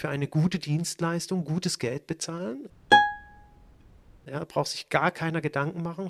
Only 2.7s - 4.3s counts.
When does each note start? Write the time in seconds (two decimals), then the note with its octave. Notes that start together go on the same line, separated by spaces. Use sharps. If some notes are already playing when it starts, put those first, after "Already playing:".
2.92 G#5